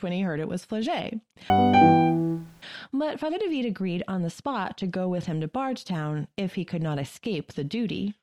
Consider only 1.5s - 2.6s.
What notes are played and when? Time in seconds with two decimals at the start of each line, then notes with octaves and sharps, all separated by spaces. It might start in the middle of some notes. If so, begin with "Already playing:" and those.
Already playing: G2 F#5
1.58 B3
1.73 G5
1.81 E3